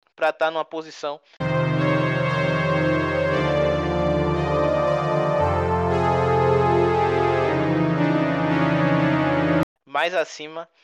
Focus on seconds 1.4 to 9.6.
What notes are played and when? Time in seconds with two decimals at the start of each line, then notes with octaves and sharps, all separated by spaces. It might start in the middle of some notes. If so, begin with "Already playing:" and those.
Already playing: F2 C3 D#3 C5
1.77 C#5
2.28 C5
3.31 D#2 D3 F3 D5
4.34 D#5
4.86 D5
5.38 F2 C3 F3 A4
5.90 G#4
6.92 G4
7.44 F2 C#3 E3 D#4
7.96 D4
8.48 C#4
8.99 D4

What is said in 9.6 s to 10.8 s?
mais acima